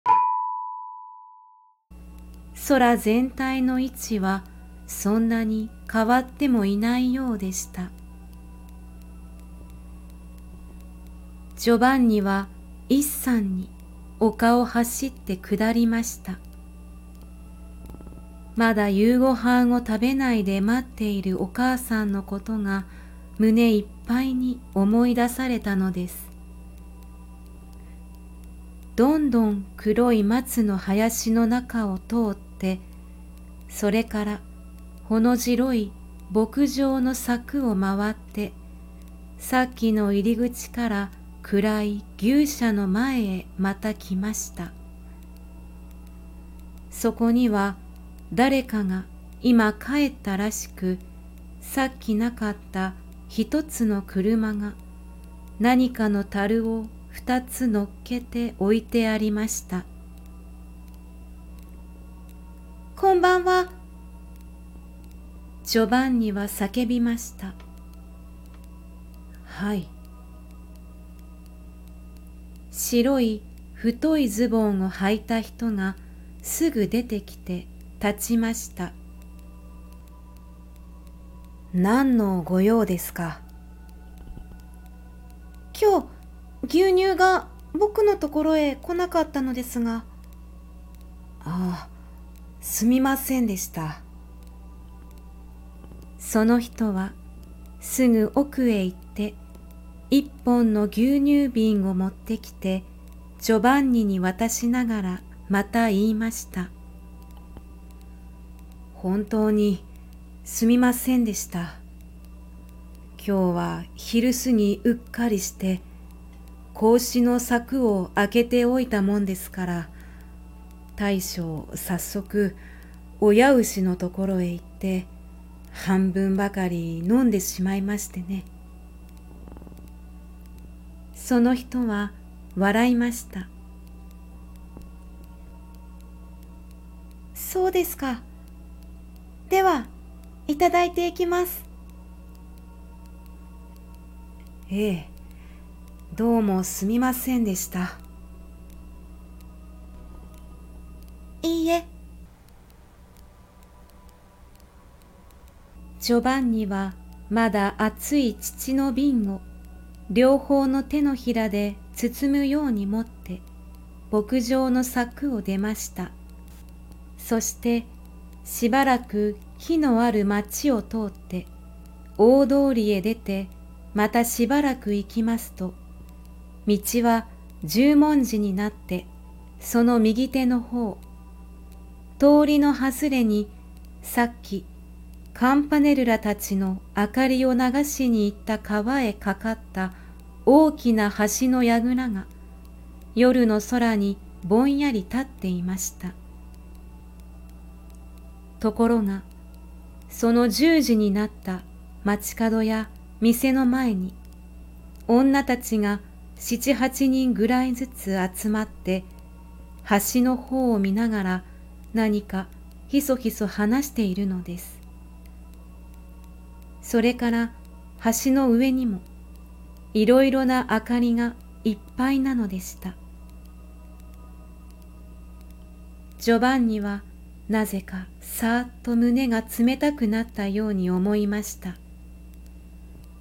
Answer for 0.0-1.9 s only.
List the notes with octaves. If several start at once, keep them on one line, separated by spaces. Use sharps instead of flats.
A5 B5